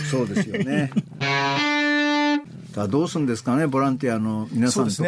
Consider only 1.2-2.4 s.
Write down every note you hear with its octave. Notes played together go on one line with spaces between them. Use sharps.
C#3
D4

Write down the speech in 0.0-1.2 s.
そうですよね。